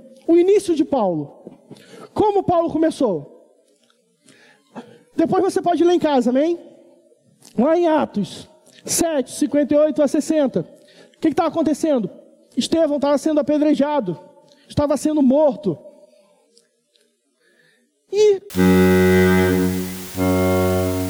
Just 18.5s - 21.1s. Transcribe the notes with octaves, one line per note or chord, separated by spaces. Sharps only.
F#2
F#2